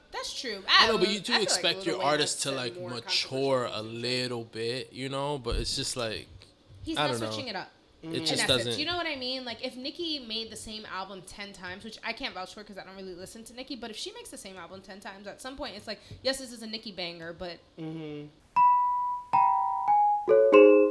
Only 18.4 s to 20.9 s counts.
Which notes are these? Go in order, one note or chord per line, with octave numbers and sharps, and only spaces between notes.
B5
G5 A#5 B5
G#5
F#4 A4 C#5
D#4 G#4 C5 C6 E7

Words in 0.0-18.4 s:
That's true. I know, but you do I feel like expect your artist to like mature a little bit, you know. But it's just like He's I not don't know. switching it up. It just essence. doesn't. You know what I mean? Like if Nicki made the same album ten times, which I can't vouch for because I don't really listen to Nicki, but if she makes the same album ten times, at some point it's like, yes, this is a Nicki banger, but Mm-hmm.